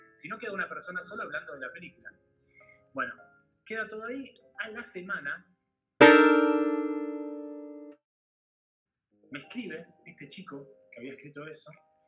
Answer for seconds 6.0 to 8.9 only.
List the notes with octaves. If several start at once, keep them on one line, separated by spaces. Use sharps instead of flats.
D4 D#4 A4 A#4 A5